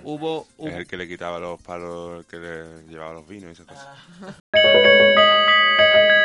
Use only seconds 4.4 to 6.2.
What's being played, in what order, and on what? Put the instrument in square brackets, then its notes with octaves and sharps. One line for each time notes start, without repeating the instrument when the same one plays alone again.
[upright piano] D#5 [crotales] G#6 C#7 F#7
[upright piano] C#5
B4
[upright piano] C#5 [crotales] G#6 C#7 F#7
[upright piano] C#5
[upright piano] D#5 [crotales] D#6 B6 F#7
[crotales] D#6 B6 F#7
[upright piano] D#5 [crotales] G#6 C#7 F#7
[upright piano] D#5
[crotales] G#6